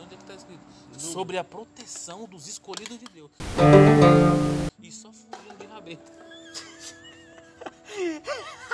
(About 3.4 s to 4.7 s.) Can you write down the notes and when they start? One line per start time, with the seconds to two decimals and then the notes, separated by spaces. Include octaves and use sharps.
3.58 D3 F3
3.73 G3
3.87 A3
4.02 F3